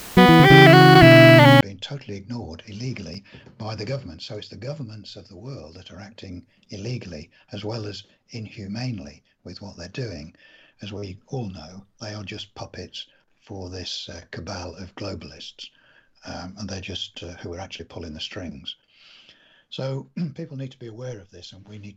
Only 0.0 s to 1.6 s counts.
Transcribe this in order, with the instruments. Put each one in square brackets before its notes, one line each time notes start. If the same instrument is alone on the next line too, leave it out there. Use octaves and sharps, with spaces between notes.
[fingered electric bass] F#3 [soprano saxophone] B3
[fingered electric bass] E3
D3
[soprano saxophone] G4
[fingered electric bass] C#3 E3
[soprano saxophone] E4
F#4
F#4
[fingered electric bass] B2 D3 [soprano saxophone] E4
[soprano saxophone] D4
C#4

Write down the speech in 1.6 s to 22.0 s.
being totally ignored illegally by the government. So it's the governments of the world that are acting illegally as well as inhumanely with what they're doing as we all know, they are just puppets for this uh, cabal of globalists, um, and they're just uh, who are actually pulling the strings. So people need to be aware of this, and we need